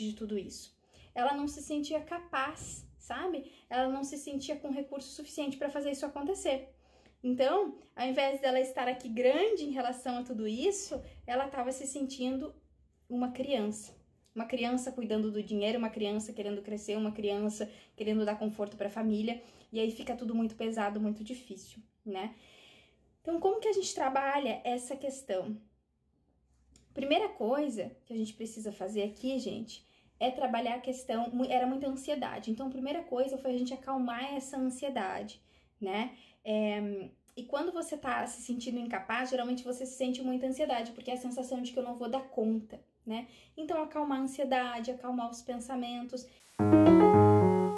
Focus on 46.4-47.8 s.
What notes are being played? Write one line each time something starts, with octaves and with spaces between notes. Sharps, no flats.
G#2
D#4
F#3 E4
G#4
G#2
F#3